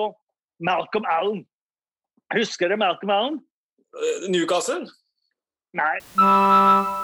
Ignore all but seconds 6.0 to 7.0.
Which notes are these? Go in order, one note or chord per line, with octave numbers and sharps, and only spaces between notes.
G3 E6